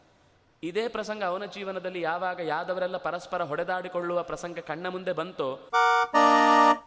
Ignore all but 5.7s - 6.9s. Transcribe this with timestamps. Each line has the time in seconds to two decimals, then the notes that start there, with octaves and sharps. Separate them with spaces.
5.73 A#4 F#5 D6
6.14 A#3 D4 D5 D#5 A#5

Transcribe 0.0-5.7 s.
ಇದೇ ಪ್ರಸಂಗ ಅವನ ಜೀವನದಲ್ಲಿ ಯಾವಾಗ ಯಾದವರೆಲ್ಲ ಪರಸ್ಪರ ಹೊಡೆದಾಡಿಕೊಳ್ಳುವ ಪ್ರಸಂಗ ಕಣ್ಣ ಮುಂದೆ ಬಂತೋ,